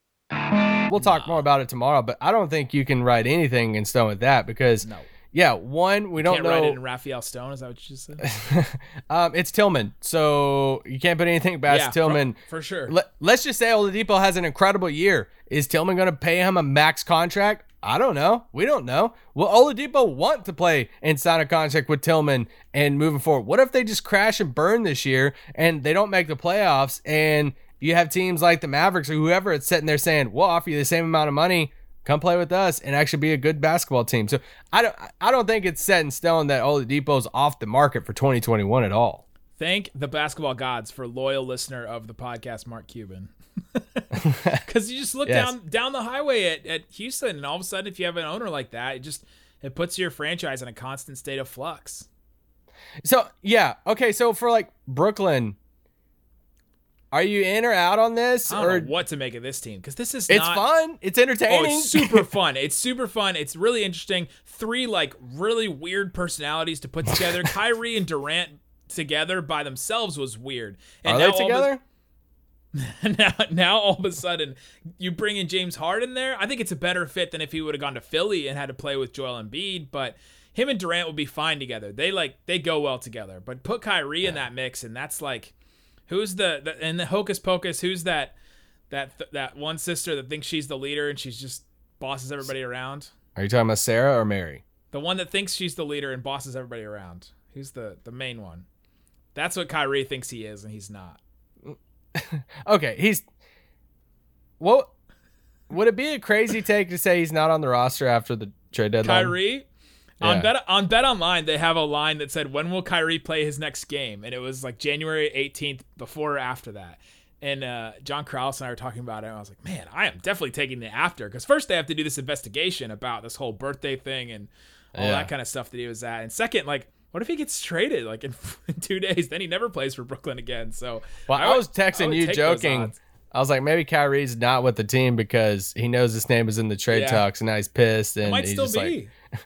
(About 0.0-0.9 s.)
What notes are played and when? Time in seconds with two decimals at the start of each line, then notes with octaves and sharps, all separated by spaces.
0.32 D2 A2
0.52 E2 G#3 D4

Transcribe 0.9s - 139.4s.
We'll talk more about it tomorrow, but I don't think you can write anything in stone with that because No. yeah, one we don't can't write it in know. Rafael Stone. Is that what you just said? um, it's Tilman, so you can't put anything past yeah, Tilman. for, for sure. Let, let's just say Oladipo has an incredible year. Is Tilman going to pay him a max contract? I don't know. We don't know. Will Oladipo want to play and sign a contract with Tilman and moving forward? What if they just crash and burn this year and they don't make the playoffs and you have teams like the Mavericks or whoever it's sitting there saying, "We'll offer you the same amount of money, come play with us and actually be a good basketball team." So I don't, I don't think it's set in stone that Oladipo's off the market for 2021 at all. Thank the basketball gods for loyal listener of the podcast, Mark Cuban. Because you just look Yes. down down the highway at, at Houston, and all of a sudden, if you have an owner like that, it just it puts your franchise in a constant state of flux. So yeah, okay. So for like Brooklyn, are you in or out on this? Or what to make of this team because this is it's not, fun, it's Oh, entertaining. it's super fun. It's super fun. It's really interesting. Three like really weird personalities to put together. Kyrie and Durant together by themselves was weird. And are now they together? now, now all of a sudden you bring in James Harden there. I think it's a better fit than if he would have gone to Philly and had to play with Joel Embiid. But him and Durant would be fine together. They like they go well together. But put Kyrie in that mix, and that's like, who's the, the and the hocus pocus? Who's that that that one sister that thinks she's the leader and she's just bosses everybody around? Are you talking about Sarah or Mary? The one that thinks she's the leader and bosses everybody around. Who's the the main one? That's what Kyrie thinks he is, and he's not. Okay, he's. What would it be a crazy take to say he's not on the roster after the trade deadline? Kyrie. Yeah. On bet on Bet Online, they have a line that said, "When will Kyrie play his next game?" And it was like January 18th, before or after that. And uh, John Krause and I were talking about it. And I was like, "Man, I am definitely taking the after because first they have to do this investigation about this whole birthday thing and all Yeah. that kind of stuff that he was at. And second, like, what if he gets traded like in, in two days? Then he never plays for Brooklyn again. So Well, I, would- was texting would you joking. I was like, maybe Kyrie's not with the team because he knows his name is in the trade Yeah. talks, and now he's pissed, and Might he's still just like, be.